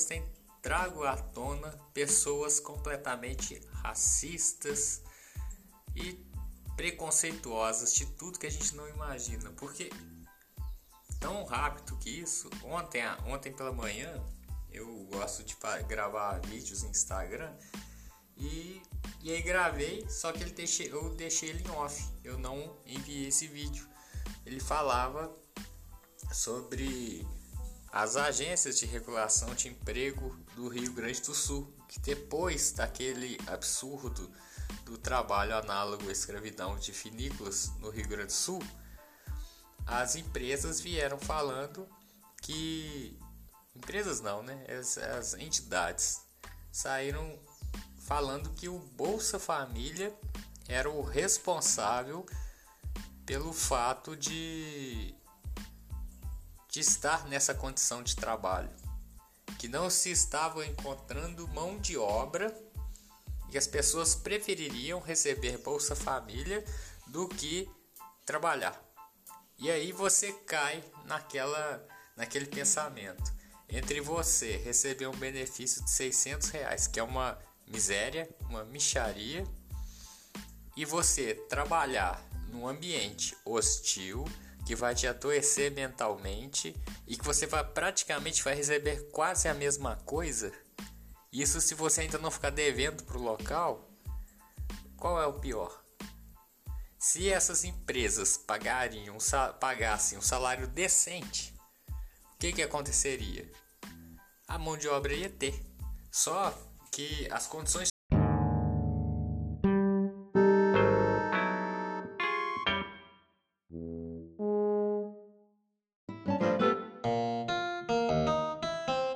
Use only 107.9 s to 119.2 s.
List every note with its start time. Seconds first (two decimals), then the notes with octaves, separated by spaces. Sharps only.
108.12 D#2 G#2 D3
109.64 G3
110.35 G3 D#4 A4
110.74 G#1 F#3 C5
111.32 F#3 B3 E4
112.20 F4 G#4 C6 C#6
112.67 G3 E4 C#5 G5 G7
113.71 E2
114.40 G#3
116.09 E4
116.26 G2 C#4 A5
116.41 G2 F3 A3
116.59 A3 B3 F4 G4 A4 B4
117.04 A#2
117.49 F4
117.89 A#3
118.09 D#2
118.27 D#4
118.63 E4
118.88 C4